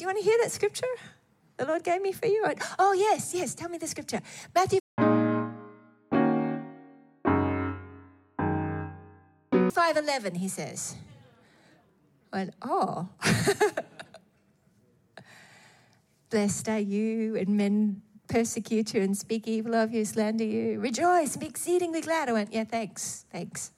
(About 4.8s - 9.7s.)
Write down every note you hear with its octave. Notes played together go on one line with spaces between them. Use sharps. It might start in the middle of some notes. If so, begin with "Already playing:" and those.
A#2 G#3 D#4
D#3 A#3 C#4 F#4
F#2 C#3 G#3 D#4 F#4
F#2 D#3 G#3
F#3 B3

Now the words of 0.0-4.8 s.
you want to hear that scripture the Lord gave me for you? Went, oh, yes, yes. Tell me the scripture. Matthew